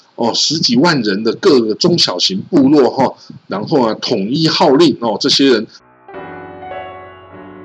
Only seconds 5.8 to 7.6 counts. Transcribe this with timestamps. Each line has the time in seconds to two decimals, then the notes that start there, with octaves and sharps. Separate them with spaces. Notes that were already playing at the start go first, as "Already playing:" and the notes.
Already playing: B1 B2
6.08 G4
6.14 F#1 F#2 E3 B3 D4 F#4
6.62 F#5
6.71 C#5 E5
7.30 G1 G2 F#3